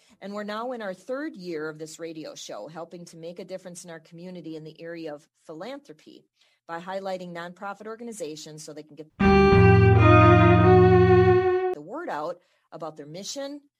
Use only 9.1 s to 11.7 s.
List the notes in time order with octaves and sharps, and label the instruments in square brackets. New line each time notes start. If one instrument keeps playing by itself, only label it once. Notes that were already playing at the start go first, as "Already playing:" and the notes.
[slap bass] D2 G3 [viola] G4
[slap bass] F2 A2 F3
[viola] D#4 F4
F#4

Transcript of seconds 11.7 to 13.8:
the word out about their mission,